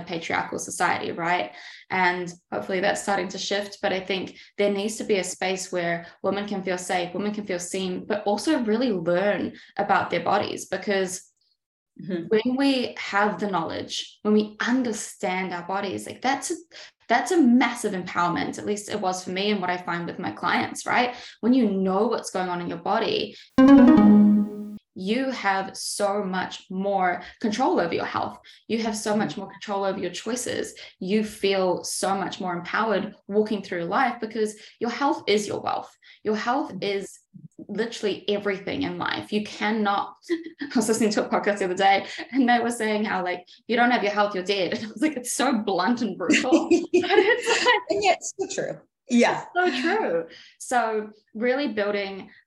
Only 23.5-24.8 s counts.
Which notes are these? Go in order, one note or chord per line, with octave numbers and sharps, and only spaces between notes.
C4
C#4
B3
D#4
G#3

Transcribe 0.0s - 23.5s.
patriarchal society, right? And hopefully that's starting to shift. But I think there needs to be a space where women can feel safe, women can feel seen, but also really learn about their bodies because Mm-hmm. when we have the knowledge when we understand our bodies like that's a, that's a massive empowerment at least it was for me and what i find with my clients right when you know what's going on in your body